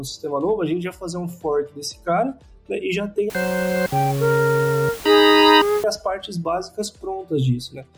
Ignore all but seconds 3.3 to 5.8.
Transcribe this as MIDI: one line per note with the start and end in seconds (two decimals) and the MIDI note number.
3.35 3.86 54
3.35 3.86 72
3.92 4.89 49
3.92 4.11 79
4.20 4.90 70
5.05 5.61 63
5.05 5.77 68
5.05 5.61 82
5.05 5.61 83